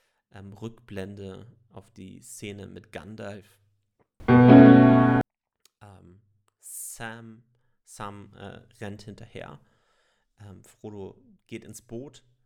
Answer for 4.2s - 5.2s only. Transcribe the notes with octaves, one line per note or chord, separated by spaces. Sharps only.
B2
A3 C#4 F#4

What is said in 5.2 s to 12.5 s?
Ähm, Sam, Sam äh, rennt hinterher. Ähm, Frodo geht ins Boot,